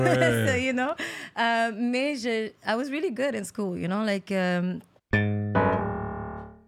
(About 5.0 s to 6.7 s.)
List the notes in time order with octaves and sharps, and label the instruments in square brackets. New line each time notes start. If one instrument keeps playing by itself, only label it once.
[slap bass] G#2 [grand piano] A6
[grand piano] G1 F#2 B4
D1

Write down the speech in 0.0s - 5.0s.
Ouais. so, you know, euh, mais je, I was really good in school, you know, like, um,